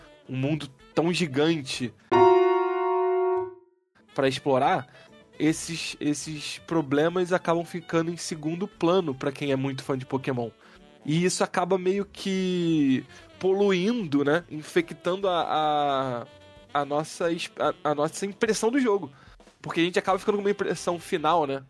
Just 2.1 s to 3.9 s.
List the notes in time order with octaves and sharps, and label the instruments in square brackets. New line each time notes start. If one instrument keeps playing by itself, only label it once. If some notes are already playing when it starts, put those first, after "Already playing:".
[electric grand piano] F4 F#4 A#5